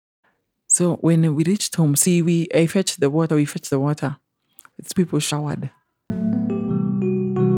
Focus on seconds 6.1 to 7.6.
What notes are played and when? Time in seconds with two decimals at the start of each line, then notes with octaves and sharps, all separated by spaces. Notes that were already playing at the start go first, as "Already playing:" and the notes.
Already playing: A2 F#3 A3
6.33 B3
6.50 G4
6.68 C3 E3 G3
7.02 F#4
7.36 C3 E3 G3 F#4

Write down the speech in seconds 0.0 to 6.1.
So when we reached home see we i fetched the water we fetched the water. It's people showered.